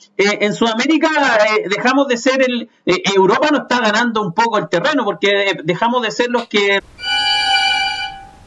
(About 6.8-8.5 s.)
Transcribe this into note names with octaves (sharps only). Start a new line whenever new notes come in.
G5 G#5 F#6 D7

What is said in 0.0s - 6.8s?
eh, en Sudamérica eh, dejamos de ser el... Eh, Europa no está ganando un poco el terreno porque dejamos de ser los que